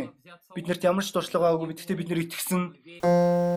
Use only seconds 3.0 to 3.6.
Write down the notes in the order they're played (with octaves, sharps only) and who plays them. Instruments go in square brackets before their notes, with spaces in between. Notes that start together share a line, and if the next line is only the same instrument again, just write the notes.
[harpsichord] F3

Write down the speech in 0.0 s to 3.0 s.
юм? Биднэрт ямар ч туршлага байгаагүй. Гэхдээ бид нэр итгэсэн.